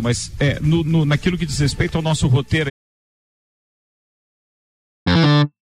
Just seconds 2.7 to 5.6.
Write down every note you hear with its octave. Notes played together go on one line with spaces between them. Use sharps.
F2
E3
D3